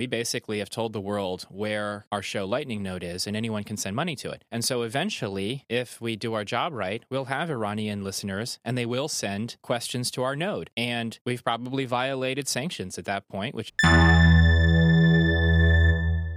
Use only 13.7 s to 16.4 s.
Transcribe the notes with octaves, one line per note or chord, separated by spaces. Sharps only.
E2 A6